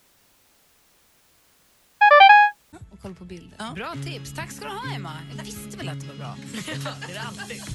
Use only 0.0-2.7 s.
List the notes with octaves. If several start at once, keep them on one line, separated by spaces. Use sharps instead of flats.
G#5
D5
G5
G#5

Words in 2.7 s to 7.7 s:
och kolla på bilder. Ja. Bra tips. Tack ska du ha, Emma. Jag visste väl att det var bra. det är det alltid.